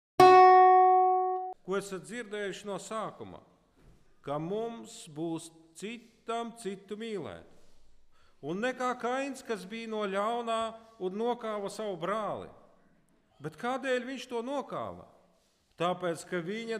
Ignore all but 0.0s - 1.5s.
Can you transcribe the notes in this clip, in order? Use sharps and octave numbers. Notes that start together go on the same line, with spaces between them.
F#4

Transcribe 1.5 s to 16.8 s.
ko esat dzirdējuši no sākuma, ka mums būs citam citu mīlēt. Un ne kā kains, kas bija no ļaunā un nokāva savu brāli. Bet kādēļ viņš to nokāva? Tāpēc, ka viņa